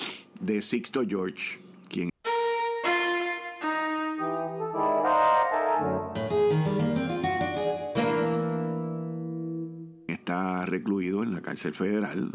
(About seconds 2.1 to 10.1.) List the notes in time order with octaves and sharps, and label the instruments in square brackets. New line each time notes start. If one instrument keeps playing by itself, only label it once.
[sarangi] A#4
F4
[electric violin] D#4
[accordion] E3 G4 D#6
A4
D#3 G#3 E4 D5
C5 D5 D#5 F5 F#5 A#5
D#4 A4 A#4 E5 G#5 A5
F#2 D3 A3
[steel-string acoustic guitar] A2
G#4
D#3
G3
A#3
C4
F4
F#4
D4
G#4
[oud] E3 A#3 D4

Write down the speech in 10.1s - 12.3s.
está recluido en la cárcel federal